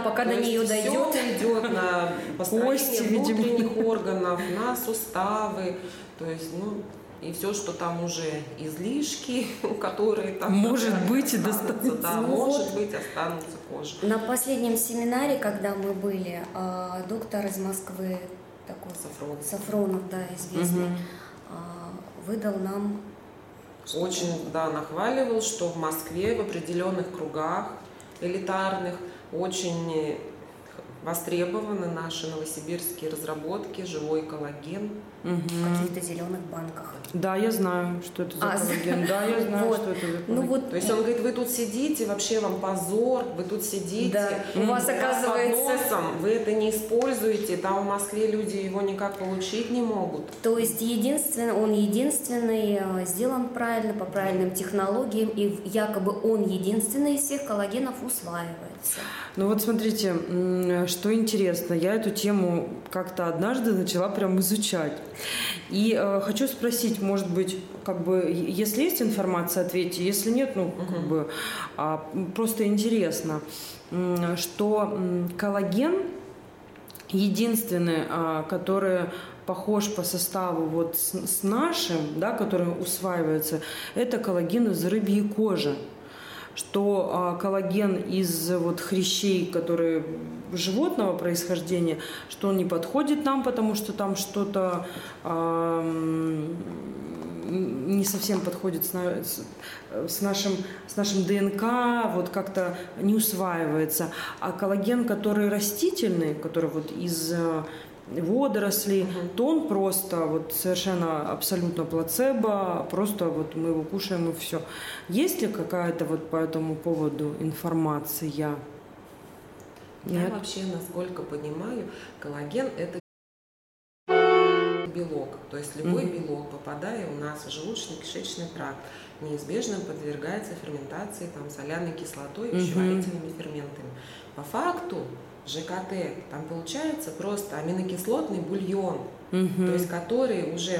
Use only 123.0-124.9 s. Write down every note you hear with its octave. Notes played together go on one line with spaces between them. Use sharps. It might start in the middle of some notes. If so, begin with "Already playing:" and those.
F3 F4 F#4 A4